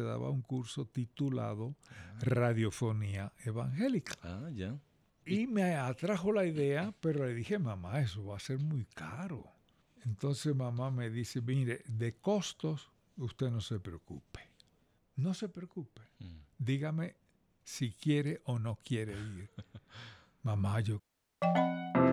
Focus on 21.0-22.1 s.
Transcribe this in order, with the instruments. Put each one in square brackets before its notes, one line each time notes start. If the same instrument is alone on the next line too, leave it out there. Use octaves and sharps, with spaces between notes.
[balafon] F3 D#5 G5
[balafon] C4 D#5 B5 [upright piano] F#5
[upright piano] F2 C3 E3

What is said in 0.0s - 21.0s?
daba un curso titulado ah. Radiofonía Evangélica. Ah, ya. Y me atrajo la idea, pero le dije, mamá, eso va a ser muy caro. Entonces mamá me dice, mire, de costos usted no se preocupe. No se preocupe. Mm. Dígame si quiere o no quiere ir. Mamá, yo